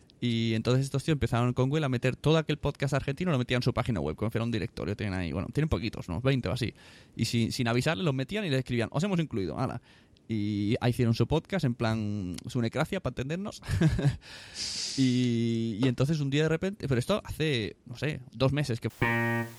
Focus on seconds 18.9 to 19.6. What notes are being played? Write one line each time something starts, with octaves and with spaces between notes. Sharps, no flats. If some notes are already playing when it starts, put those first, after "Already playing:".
A#2